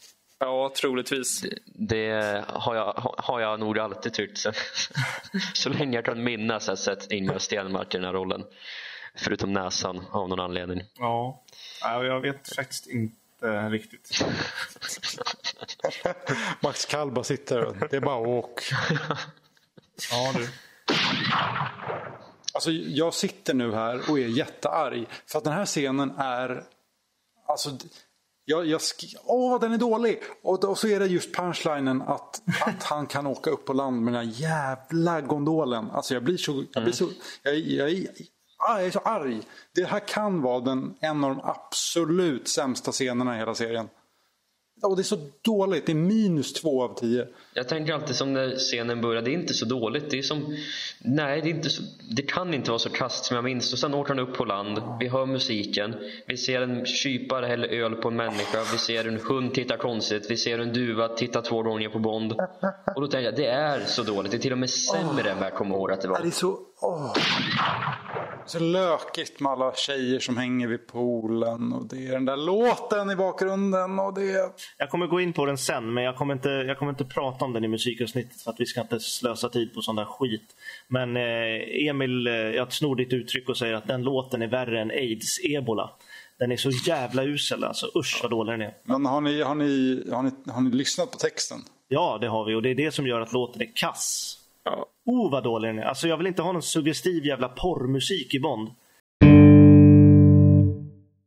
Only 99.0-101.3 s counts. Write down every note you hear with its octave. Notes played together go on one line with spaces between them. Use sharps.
G2 D3